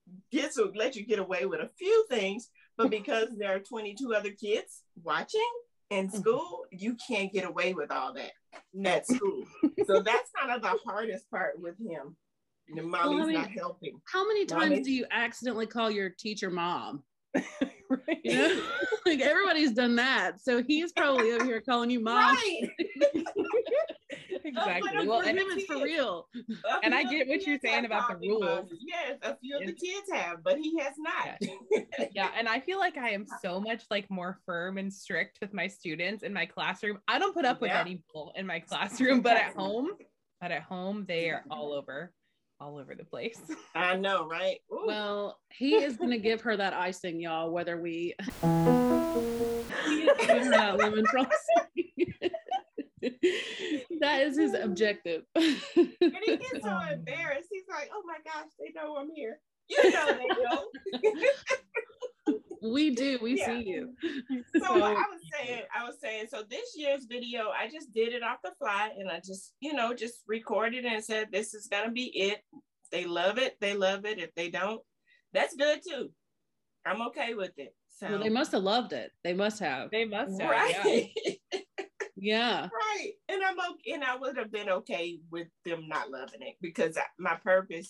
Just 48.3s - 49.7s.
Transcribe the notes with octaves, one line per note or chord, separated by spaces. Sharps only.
E3
B3
E4
A#3
A#3